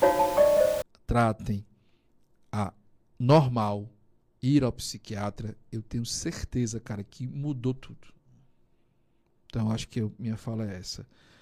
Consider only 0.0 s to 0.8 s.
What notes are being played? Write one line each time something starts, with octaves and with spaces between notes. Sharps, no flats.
D#4 E4 F#4 C5 C#5 F5
A5
D5 D#5 G5 C#6
C5 D#5